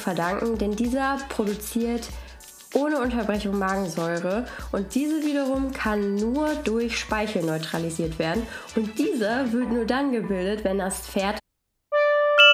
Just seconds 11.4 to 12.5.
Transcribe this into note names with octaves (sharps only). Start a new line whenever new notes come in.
D5
F6 E7 F#7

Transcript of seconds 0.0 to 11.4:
verdanken, denn dieser produziert ohne Unterbrechung Magensäure und diese wiederum kann nur durch Speichel neutralisiert werden und dieser wird nur dann gebildet, wenn das Pferd